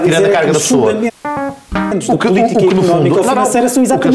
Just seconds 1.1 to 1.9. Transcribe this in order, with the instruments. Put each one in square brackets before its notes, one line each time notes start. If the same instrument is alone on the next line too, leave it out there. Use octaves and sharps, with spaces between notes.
[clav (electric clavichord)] D4
C#4
[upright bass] F#3
[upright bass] G3 [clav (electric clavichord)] D#4